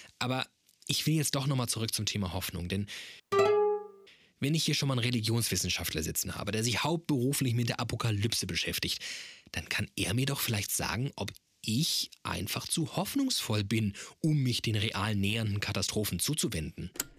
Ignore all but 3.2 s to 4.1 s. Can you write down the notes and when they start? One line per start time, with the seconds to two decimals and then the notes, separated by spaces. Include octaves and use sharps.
3.32 G4
3.39 E5
3.45 G#4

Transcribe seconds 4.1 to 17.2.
wenn ich hier schon mal einen Religionswissenschaftler sitzen habe, der sich hauptberuflich mit der Apokalypse beschäftigt, dann kann er mir doch vielleicht sagen, ob ich einfach zu hoffnungsvoll bin, um mich den real nähernden Katastrophen zuzuwenden